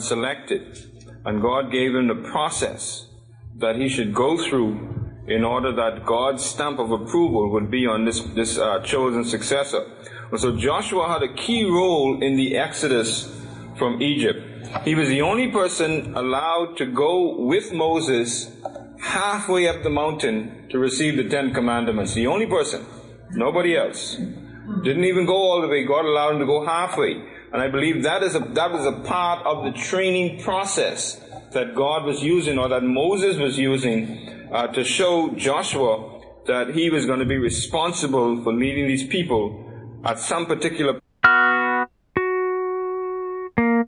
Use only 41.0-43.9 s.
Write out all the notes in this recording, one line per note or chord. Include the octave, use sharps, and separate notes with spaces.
B3 F#4 F6
F#4
A#3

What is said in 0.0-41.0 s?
selected, and God gave him the process that he should go through in order that God's stamp of approval would be on this, this uh, chosen successor. And so Joshua had a key role in the exodus from Egypt. He was the only person allowed to go with Moses halfway up the mountain to receive the Ten Commandments. The only person. Nobody else. Didn't even go all the way. God allowed him to go halfway. And I believe that is a, that was a part of the training process that God was using or that Moses was using uh, to show Joshua that he was going to be responsible for leading these people at some particular